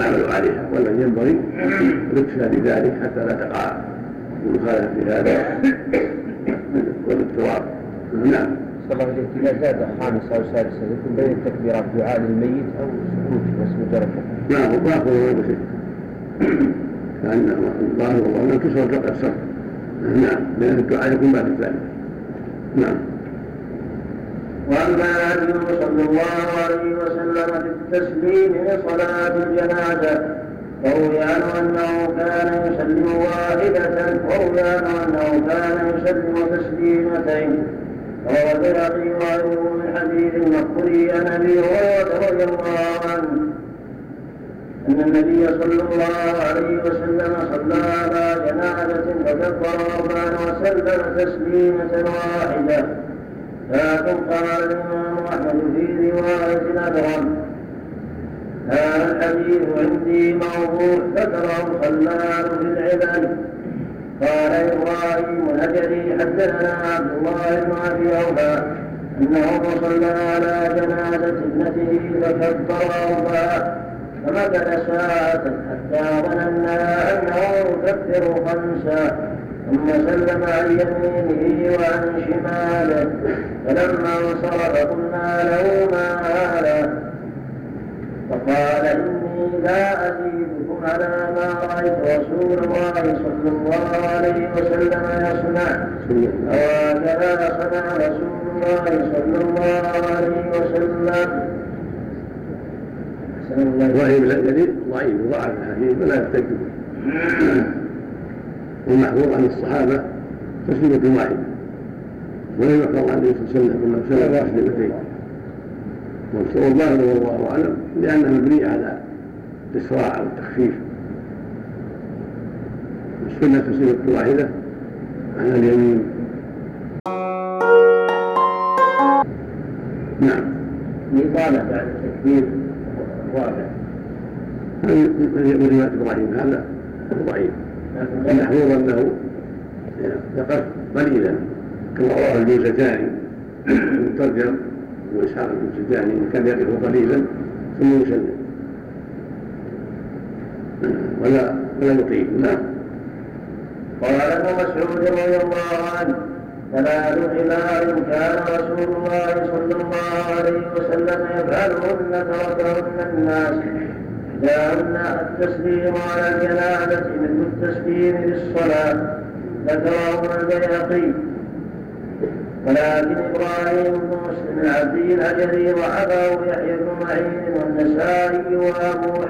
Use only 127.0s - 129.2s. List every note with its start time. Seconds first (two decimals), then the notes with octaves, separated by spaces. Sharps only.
127.06 F#3
127.61 A#4
128.08 A#5
128.36 C6
128.77 C5
128.99 C#4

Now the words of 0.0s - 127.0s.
العمل عليها. ولم ينبغي الاكتفاء بذلك حتى لا تقع المخالفه في هذا والاضطراب. نعم. صلى الله عليه إذا زاد خامسه أو سادسه يكون بين التكبيرات دعاء للميت أو سكوت بس مجرد نعم ما هو شيء. كان الظاهر والله تصل قطع الصف نعم لأن الدعاء يكون بعد ذلك. نعم. واما النبي صلى الله عليه وسلم بالتسليم لصلاة الجنازة وروي عنه أنه كان يسلم واحدة وروي عنه أنه كان يسلم تسليمتين. روى البيهقي وغيره من حديث المقبري عن أبي هريرة رضي الله عنه أن النبي صلى الله عليه وسلم صلى على جنازة فكبر أربعا وسلم تسليمة واحدة. لكن قال الإمام أحمد في رواية أدرم هذا الحديث عندي موضوع ذكره الخلال في العباد. قال إبراهيم الأجلي حدثنا عبد الله بن أبي أوفى أنه صلى على جنازة ابنته فكبر أربعا فمكث ساعة حتى ظننا أنه يكبر خمسا. ثم سلم عن يمينه وعن شماله فلما انصرف قلنا له ما هذا فقال إني لا أزيدكم على ما رأيت رسول الله صلى الله عليه وسلم يصنع. وهكذا صنع رسول الله صلى الله عليه وسلم. إبراهيم الجليل ضعيف وضعف الحديث ولا يحتج به والمحفوظ عن الصحابة تسليمة واحدة ولم يحفظ عن النبي صلى الله عليه وسلم سلم تسليمتين والظاهر والله أعلم لأنها مبنية على الاسراع والتخفيف السنة تسليمة واحدة على اليمين.